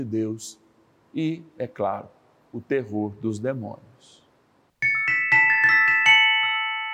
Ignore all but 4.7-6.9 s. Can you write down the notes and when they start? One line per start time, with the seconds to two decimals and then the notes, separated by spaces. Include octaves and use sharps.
4.82 A6 C#7
4.95 E6
5.08 B6 E7
5.32 A5 B6 E7
5.50 A6
5.64 A6
5.69 E6 B6
5.88 B6 E7
6.06 A5 C#7 F#7
6.43 E6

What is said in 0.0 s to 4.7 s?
Deus e, é claro, o terror dos demônios.